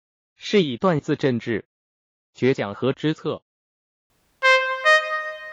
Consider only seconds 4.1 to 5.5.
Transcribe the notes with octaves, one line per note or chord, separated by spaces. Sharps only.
C5
D#5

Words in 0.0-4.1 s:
是以断字政治，绝讲和之策。